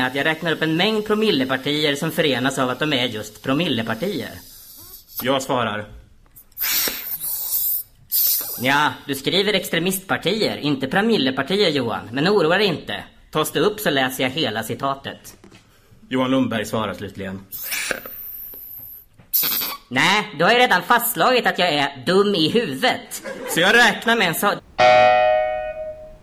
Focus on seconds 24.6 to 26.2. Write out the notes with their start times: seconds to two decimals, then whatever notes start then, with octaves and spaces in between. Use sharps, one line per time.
24.80 D#5 F#5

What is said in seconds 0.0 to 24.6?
är att jag räknar upp en mängd promillepartier som förenas av att de är just promillepartier. Jag svarar. Ja, du skriver extremistpartier, inte promillepartier Johan. Men oroa dig inte. Tas det upp så läser jag hela citatet. Johan Lundberg svarar slutligen. Nej, du har ju redan fastslagit att jag är dum i huvudet. Så jag räknar med